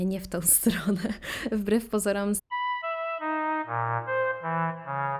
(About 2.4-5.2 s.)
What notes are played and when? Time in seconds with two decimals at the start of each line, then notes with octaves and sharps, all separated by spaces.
2.51 B5
2.82 E5
3.20 D#4
3.66 A#2
4.07 C5
4.42 E3
4.86 C#3